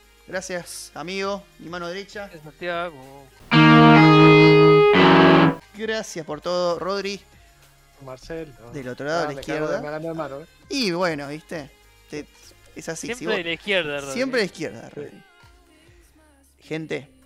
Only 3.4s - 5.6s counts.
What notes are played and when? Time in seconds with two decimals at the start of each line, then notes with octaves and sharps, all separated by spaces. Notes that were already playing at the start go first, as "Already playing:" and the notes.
3.53 D#3 A#3
3.96 G#4
4.95 F#2 E3 F#4